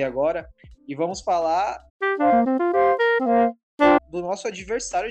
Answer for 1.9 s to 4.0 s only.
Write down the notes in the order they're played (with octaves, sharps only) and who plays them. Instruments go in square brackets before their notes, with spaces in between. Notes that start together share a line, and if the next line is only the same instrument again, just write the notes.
[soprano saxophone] G4
[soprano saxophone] D4 [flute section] C5 F5 C6
[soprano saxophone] A#3
C4
F4
[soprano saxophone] G4 [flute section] C5 F5 C6
[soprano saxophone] A#4
C4
[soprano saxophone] A#3 [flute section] C5 F5 C6
[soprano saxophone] D4 [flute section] F4 C5 G5